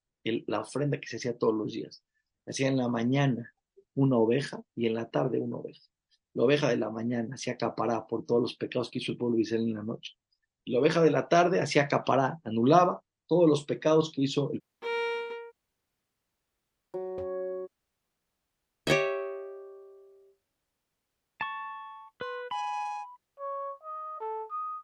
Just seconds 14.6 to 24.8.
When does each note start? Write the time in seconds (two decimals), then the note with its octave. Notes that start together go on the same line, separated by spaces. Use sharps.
14.83 A#4
16.94 F#3
17.18 C#5
18.87 G4 C#5 D#5 E5
21.41 A5 C#6
22.21 B4 C6
22.51 G#5 B5
23.39 C#5
23.83 D#5
24.20 A4
24.50 D#6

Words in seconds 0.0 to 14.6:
la ofrenda que se hacía todos los días. Hacía en la mañana una oveja y en la tarde una oveja. La oveja de la mañana hacía capará por todos los pecados que hizo el pueblo de Israel en la noche. Y la oveja de la tarde hacía capará, anulaba todos los pecados que hizo el